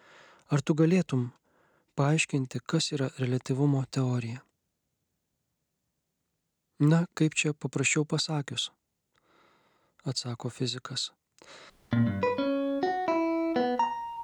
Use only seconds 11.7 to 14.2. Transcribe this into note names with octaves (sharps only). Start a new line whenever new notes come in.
A#2
G2
B4
C#4
F#4
E4
B3
A#5